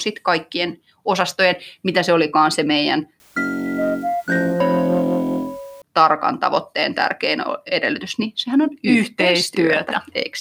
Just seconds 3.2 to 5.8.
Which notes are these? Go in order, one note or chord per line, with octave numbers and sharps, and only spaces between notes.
F#1 F6 B6
D#5
F5
A1 F3 F#6 G6 A#6
F1 C#5 B5